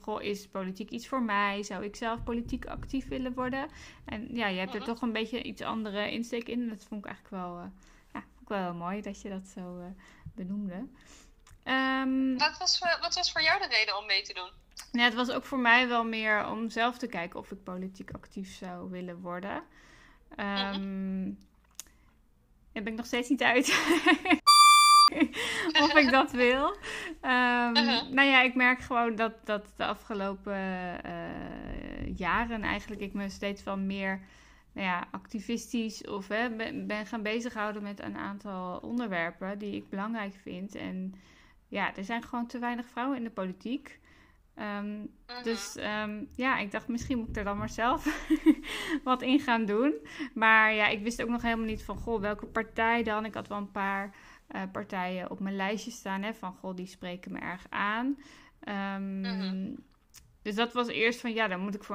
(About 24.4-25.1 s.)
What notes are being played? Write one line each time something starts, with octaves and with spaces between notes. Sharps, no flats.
D6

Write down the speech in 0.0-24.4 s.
goh, is politiek iets voor mij? Zou ik zelf politiek actief willen worden? En ja, je hebt er Mhm. toch een beetje iets andere insteek in. En dat vond ik eigenlijk wel, eh, ja, vond ik wel heel mooi dat je dat zo eh, benoemde. Ehm, Wat was, wat was voor jou de reden om mee te doen? ja, het was ook voor mij wel meer om zelf te kijken of ik politiek actief zou willen worden. Daar ben ik nog steeds niet uit